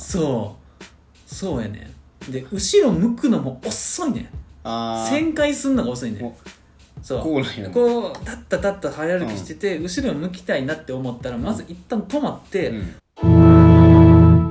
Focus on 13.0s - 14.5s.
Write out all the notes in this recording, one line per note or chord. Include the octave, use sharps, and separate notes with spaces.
F2 A#2 E3 E4 A4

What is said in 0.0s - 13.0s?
そう。そうやねで後ろ向くのも遅いねん旋回すんのが遅いねん。もそう。こうなんや。こう立った立った早歩きしてて、後ろ向きたいなって思ったらまず一旦止まって、うん。